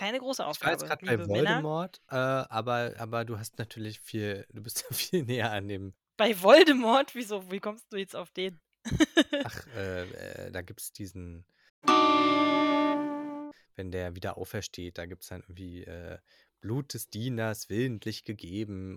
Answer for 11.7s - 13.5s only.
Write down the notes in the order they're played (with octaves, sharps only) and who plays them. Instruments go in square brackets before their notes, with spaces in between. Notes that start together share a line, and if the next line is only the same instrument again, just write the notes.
[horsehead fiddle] D4 [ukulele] D#4 F#4 [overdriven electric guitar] D#5 A5 [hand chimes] D6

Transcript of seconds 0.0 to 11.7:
keine große Ich war jetzt Aufgabe, grad bei. Voldemort, äh, aber aber du hast natürlich viel du bist ja viel näher an dem Bei Voldemort? Wieso wie kommst du jetzt auf den? Ach, äh, äh, da gibt's diesen